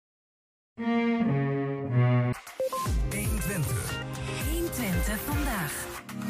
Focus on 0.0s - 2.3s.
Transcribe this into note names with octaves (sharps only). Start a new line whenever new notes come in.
A#3
C#3
B2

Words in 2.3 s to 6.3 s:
120. 120 vandaag.